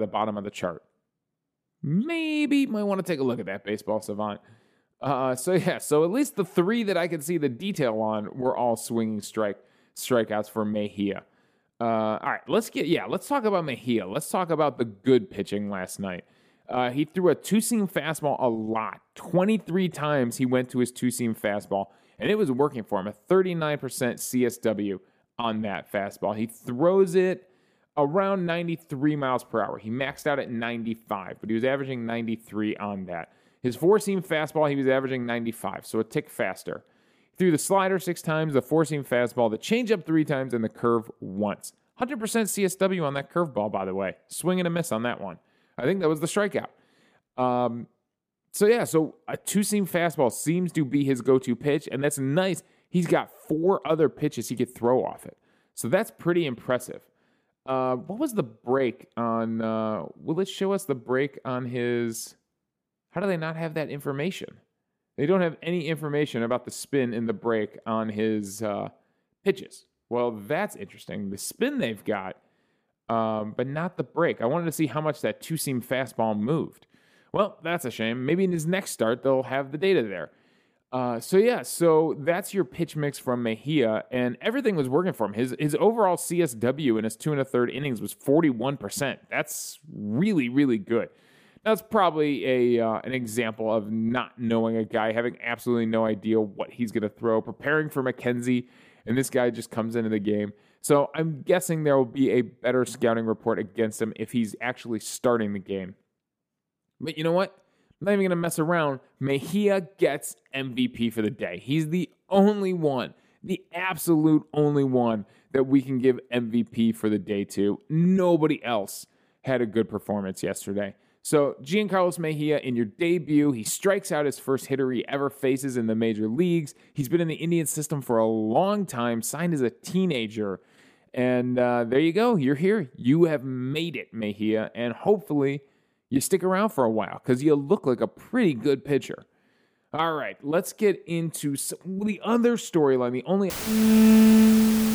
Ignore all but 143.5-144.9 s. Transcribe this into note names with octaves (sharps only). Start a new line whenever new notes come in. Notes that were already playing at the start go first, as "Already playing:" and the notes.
A3